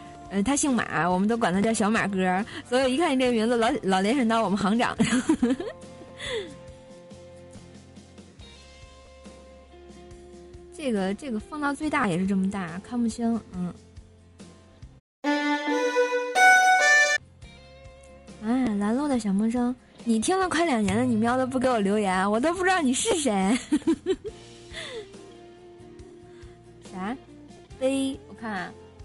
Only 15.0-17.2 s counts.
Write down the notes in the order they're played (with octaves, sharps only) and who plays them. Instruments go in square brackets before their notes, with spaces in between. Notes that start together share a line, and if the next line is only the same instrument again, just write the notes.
[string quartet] D4
B4
F#5
D5